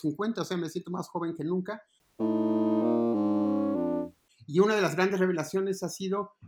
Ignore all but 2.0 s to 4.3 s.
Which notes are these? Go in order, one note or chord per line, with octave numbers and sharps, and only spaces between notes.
A2 D#4
A#2
G#2 D4
C#4
F2 D4